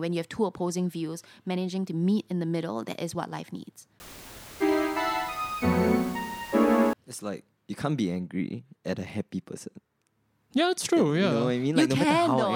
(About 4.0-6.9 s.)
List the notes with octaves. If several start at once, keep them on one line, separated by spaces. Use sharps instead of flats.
D#4 E4 G4 C7
E5 F#5 A5 B5 E6 C7
D#6
F2 F#3 A3 B3 C#7
A#5
A3 A#3 D4 E4 G#4 C#5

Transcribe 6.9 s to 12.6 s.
It's like you can't be angry at a happy person. Yeah, it's true. Yeah. You know what I mean? you no can how though.